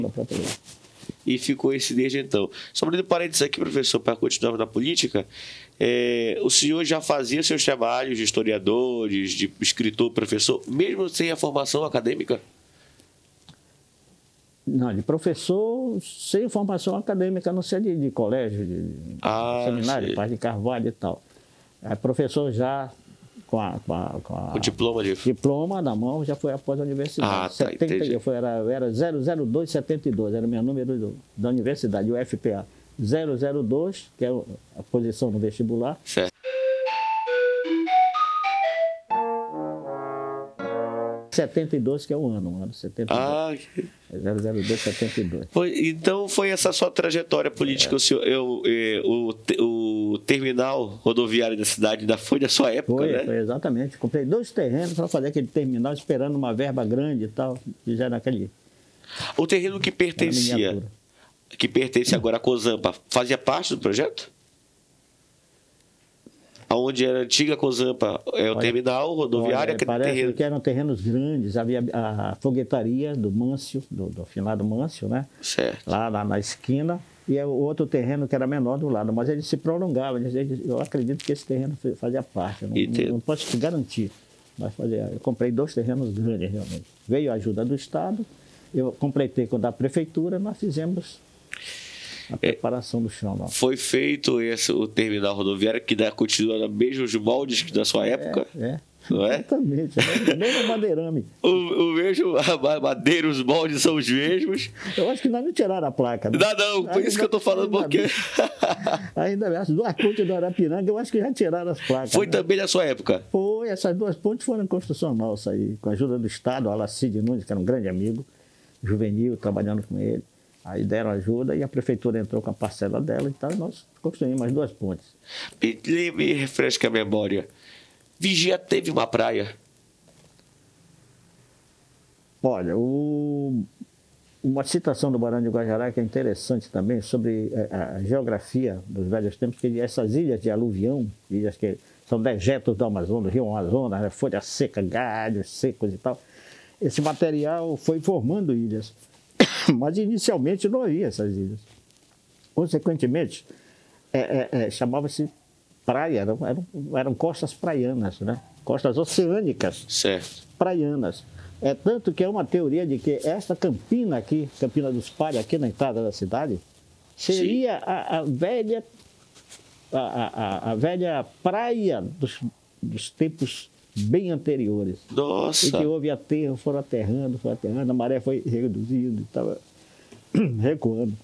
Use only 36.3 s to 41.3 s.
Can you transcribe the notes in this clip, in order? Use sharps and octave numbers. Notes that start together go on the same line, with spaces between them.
C5
A5
B4
E4
F#5
D#6
G5
E5
A#3 A5
D#2
A2 C#3
A#2 C#4